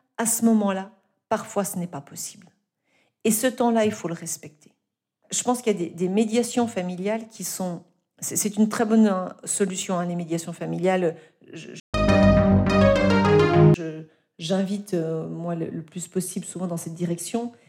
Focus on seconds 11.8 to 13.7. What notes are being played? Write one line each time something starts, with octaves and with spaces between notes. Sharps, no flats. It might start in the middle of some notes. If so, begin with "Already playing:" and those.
G#1 D#5
G2 G3 D#5
G#1 D#5
G2 G3
G1
G2 G3 D#5
G1 C#5
G2 G3 C5
G2 A#4
D#3 G#3 G#4
G2 F4
D#3 G#3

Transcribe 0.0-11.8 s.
À ce moment-là, parfois ce n'est pas possible. Et ce temps-là, il faut le respecter. Je pense qu'il y a des, médiations familiales qui sont. C'est une très bonne euh, solution, hein, les médiations familiales.